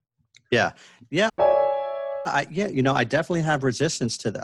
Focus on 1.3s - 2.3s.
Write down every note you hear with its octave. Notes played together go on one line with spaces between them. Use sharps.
C#5 D5 E5 G#5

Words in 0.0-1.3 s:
Yeah. Yeah.